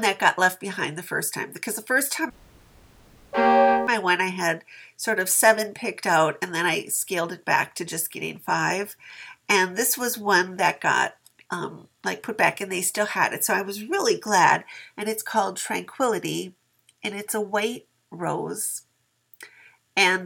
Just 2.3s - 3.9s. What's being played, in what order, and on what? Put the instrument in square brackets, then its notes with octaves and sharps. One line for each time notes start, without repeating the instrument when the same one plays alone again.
[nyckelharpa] A#3 G4 [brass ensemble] C#5 G5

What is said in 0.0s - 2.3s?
that got left behind the first time because the first time